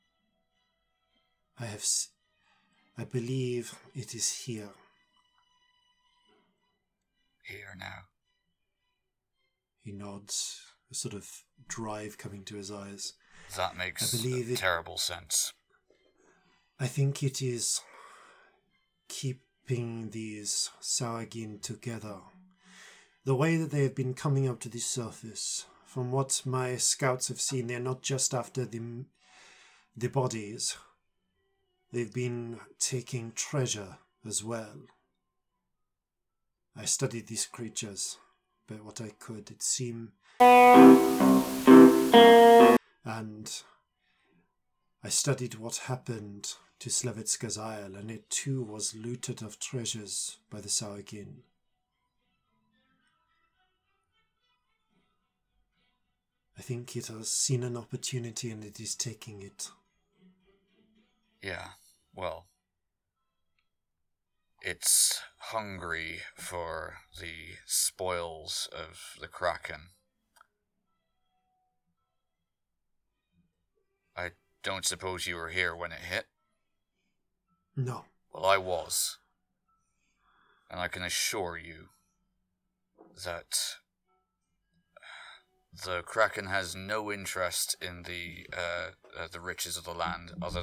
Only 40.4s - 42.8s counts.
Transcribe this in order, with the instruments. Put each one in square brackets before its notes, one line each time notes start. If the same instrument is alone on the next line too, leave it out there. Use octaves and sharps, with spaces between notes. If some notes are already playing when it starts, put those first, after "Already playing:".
Already playing: [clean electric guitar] B3
C3 E3
C2
C3 E3
C2 A#3
B2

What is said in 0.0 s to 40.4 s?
I have. S- I believe it is here. Here now. He nods, a sort of drive coming to his eyes. That makes I believe it- terrible sense. I think it is keeping these Sahuagin together. The way that they have been coming up to the surface, from what my scouts have seen, they're not just after the, the bodies. They've been taking treasure as well. I studied these creatures, but what I could, it seemed,